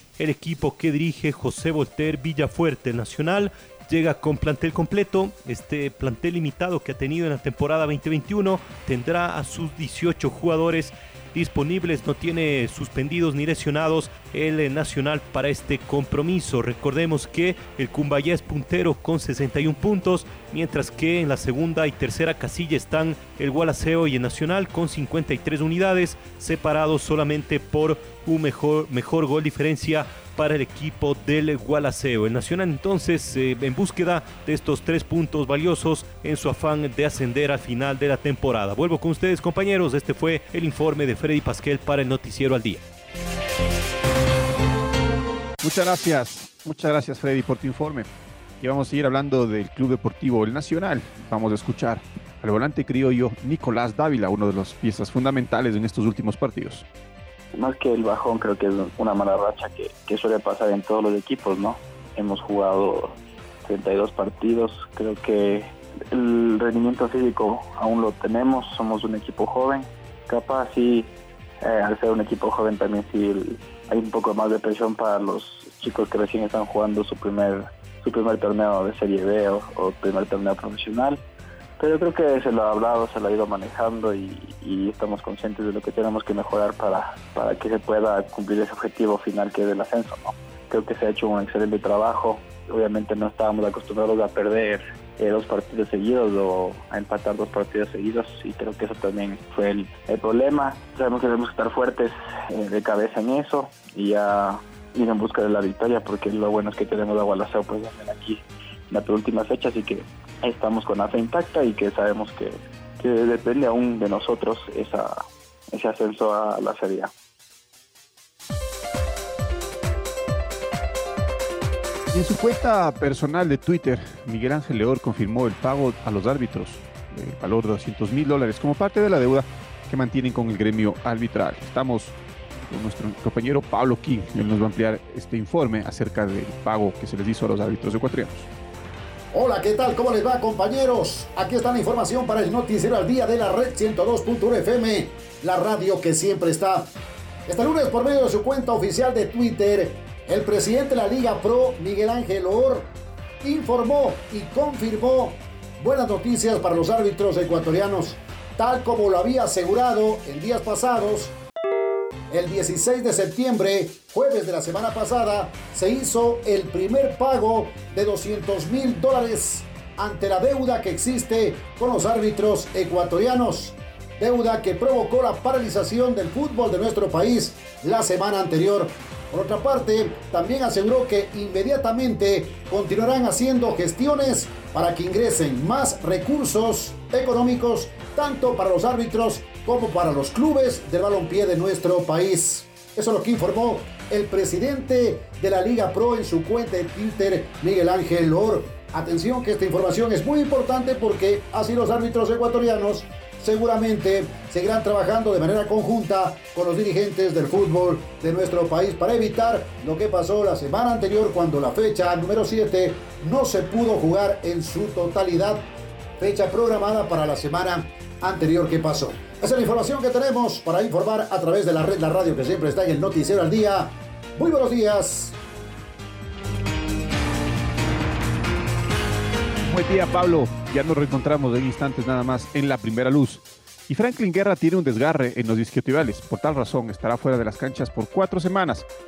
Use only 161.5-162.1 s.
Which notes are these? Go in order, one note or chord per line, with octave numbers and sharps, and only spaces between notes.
E5
G4
A#4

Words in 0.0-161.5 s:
el equipo que dirige José Volter Villafuerte Nacional. Llega con plantel completo, este plantel limitado que ha tenido en la temporada 2021 tendrá a sus 18 jugadores disponibles, no tiene suspendidos ni lesionados el Nacional para este compromiso. Recordemos que el Cumbayá es puntero con 61 puntos, mientras que en la segunda y tercera casilla están el Gualaceo y el Nacional con 53 unidades, separados solamente por un mejor, mejor gol diferencia para el equipo del Gualaceo. El Nacional entonces eh, en búsqueda de estos tres puntos valiosos en su afán de ascender al final de la temporada. Vuelvo con ustedes compañeros, este fue el informe de Freddy Pasquel para el Noticiero al Día. Muchas gracias, muchas gracias Freddy por tu informe. Y vamos a seguir hablando del Club Deportivo El Nacional. Vamos a escuchar al volante criollo Nicolás Dávila, uno de las piezas fundamentales en estos últimos partidos más que el bajón, creo que es una mala racha que, suele pasar en todos los equipos, ¿no? Hemos jugado 32 partidos, creo que el rendimiento físico aún lo tenemos, somos un equipo joven, capaz sí, eh, al ser un equipo joven también sí hay un poco más de presión para los chicos que recién están jugando su primer su primer torneo de Serie B o primer torneo profesional pero creo que se lo ha hablado, se lo ha ido manejando y, estamos conscientes de lo que tenemos que mejorar para, para que se pueda cumplir ese objetivo final que es el ascenso. ¿no? Creo que se ha hecho un excelente trabajo. Obviamente no estábamos acostumbrados a perder eh, dos partidos seguidos o a empatar dos partidos seguidos y creo que eso también fue el, problema. Sabemos que debemos estar fuertes eh, de cabeza en eso y ya ir en busca de la victoria porque lo bueno es que tenemos a Gualaceo pues aquí en la última fecha, así que estamos con la intacta y que sabemos que, depende aún de nosotros esa, ese ascenso a la Serie en su cuenta personal de Twitter, Miguel Ángel Leor confirmó el pago a los árbitros de valor de 200 mil dólares como parte de la deuda que mantienen con el gremio arbitral. Estamos con nuestro compañero Pablo King, él nos va a ampliar este informe acerca del pago que se les hizo a los árbitros ecuatorianos. Hola, ¿qué tal? ¿Cómo les va, compañeros? Aquí está la información para el noticiero al día de la red 102.1 FM, la radio que siempre está. Este lunes, por medio de su cuenta oficial de Twitter, el presidente de la Liga Pro, Miguel Ángel Or, informó y confirmó buenas noticias para los árbitros ecuatorianos, tal como lo había asegurado en días pasados.